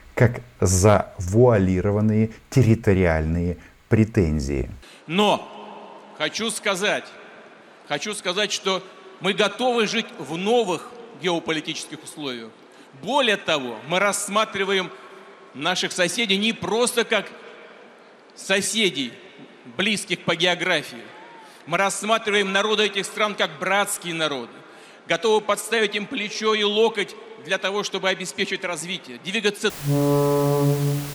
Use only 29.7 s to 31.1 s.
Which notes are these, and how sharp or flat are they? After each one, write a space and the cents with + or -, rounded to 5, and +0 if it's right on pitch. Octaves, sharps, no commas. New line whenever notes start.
D3 -45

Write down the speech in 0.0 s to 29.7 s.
как завуалированные территориальные претензии. Но хочу сказать, хочу сказать, что мы готовы жить в новых геополитических условиях. Более того, мы рассматриваем наших соседей не просто как соседей, близких по географии. Мы рассматриваем народы этих стран как братские народы, готовы подставить им плечо и локоть для того, чтобы обеспечить развитие, двигаться